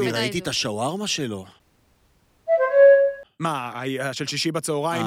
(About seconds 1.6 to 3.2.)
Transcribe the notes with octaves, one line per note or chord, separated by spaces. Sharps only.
E5
C5
C#5